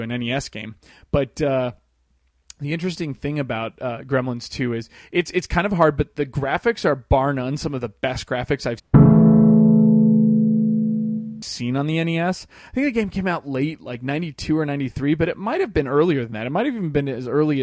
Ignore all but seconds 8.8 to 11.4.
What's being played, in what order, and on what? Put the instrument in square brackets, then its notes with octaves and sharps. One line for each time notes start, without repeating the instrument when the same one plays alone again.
[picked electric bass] C#3 E3 A3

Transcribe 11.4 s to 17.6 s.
seen on the NES. I think the game came out late, like 92 or 93, but it might have been earlier than that. It might have even been as early